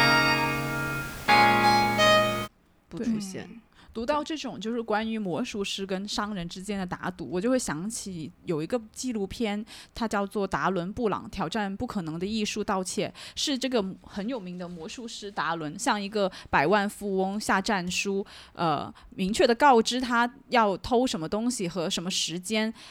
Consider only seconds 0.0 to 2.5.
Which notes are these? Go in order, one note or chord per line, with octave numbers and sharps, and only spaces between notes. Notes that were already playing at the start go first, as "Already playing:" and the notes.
Already playing: C#3 A#3 D#4 A#5
A#2 G#3 C#4 F4 G#5
G#5
D#5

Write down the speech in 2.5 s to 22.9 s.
不出现。读到这种就是关于魔术师跟商人之间的打赌，我就会想起有一个纪录片，它叫做《达伦布朗挑战不可能的艺术盗窃》，是这个很有名的魔术师达伦向一个百万富翁下战书，呃，明确的告知他要偷什么东西和什么时间，